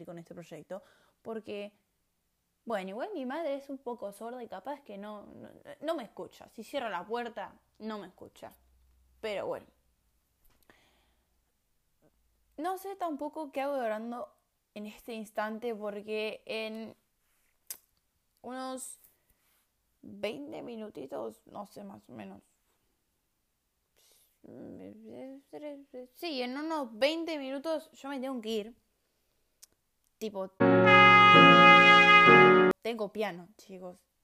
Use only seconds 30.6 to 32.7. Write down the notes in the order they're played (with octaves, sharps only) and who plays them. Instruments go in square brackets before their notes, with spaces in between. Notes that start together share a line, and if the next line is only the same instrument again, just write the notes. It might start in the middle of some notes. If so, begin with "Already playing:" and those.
Already playing: [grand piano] A#2 F#3 A#3 C#4 F#4
[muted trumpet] G#4
[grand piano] F3 A#3 C#4
D3 F#3 A#3 D4 F#4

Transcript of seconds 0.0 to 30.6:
con este proyecto. Porque, bueno, igual mi madre es un poco sorda y capaz que no, no, no me escucha. Si cierra la puerta, no me escucha. Pero bueno, no sé tampoco qué hago orando en este instante porque en unos 20 minutitos, no sé más o menos. Sí, en unos 20 minutos yo me tengo que ir. Tipo,